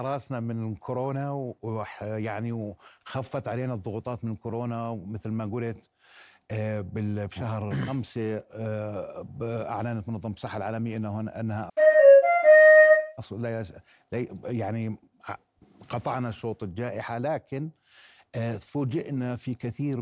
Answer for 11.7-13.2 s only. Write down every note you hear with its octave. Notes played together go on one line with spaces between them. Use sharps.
D#5
D#5
C#5
F5
D#5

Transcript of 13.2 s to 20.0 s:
أصلا لا يعني قطعنا شوط الجائحة لكن آه، فوجئنا في كثير